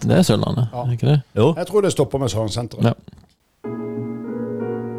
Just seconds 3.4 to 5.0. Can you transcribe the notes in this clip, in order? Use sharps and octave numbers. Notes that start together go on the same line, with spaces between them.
A#2 E4 G#4
A#2
A#4
A#2 G#4 B4
A#2 F#4 A#4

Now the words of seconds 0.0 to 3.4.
Det er Sørlandet, Ja. ikke det? Jo, Jeg tror det stopper med Sørlandssenteret. Ja.